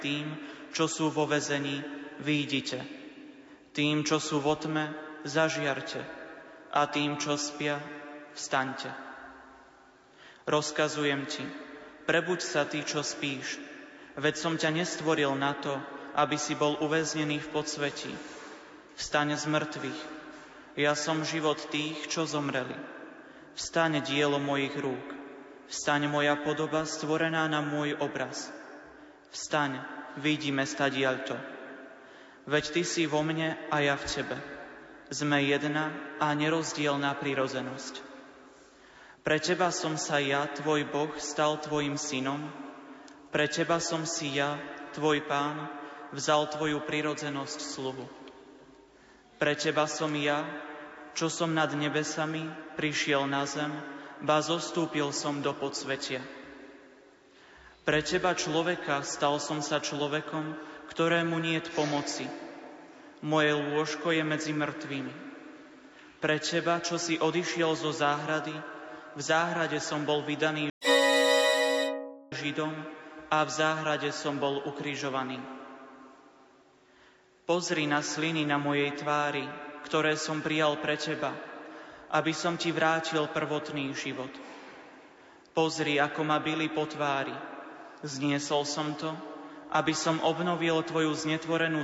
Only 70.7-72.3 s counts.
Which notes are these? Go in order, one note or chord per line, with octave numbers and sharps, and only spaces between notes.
C#4 B4 D#5 A#6 B6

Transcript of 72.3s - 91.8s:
Židom a v záhrade som bol ukrižovaný. Pozri na sliny na mojej tvári, ktoré som prijal pre teba, aby som ti vrátil prvotný život. Pozri, ako ma byli po tvári. Zniesol som to, aby som obnovil tvoju znetvorenú